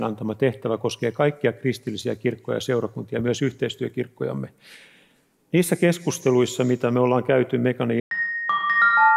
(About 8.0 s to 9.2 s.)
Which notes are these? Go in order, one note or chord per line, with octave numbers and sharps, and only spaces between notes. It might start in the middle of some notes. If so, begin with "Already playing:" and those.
A#6
D6
A#6
F6
A5